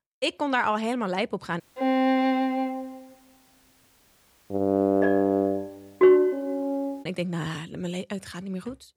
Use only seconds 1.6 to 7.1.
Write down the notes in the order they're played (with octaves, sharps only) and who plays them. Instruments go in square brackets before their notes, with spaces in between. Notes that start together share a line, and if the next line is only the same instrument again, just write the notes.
[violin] C4
[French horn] G2
[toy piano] D5 D#5
[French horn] D4 [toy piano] F#4 C#5
[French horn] C#4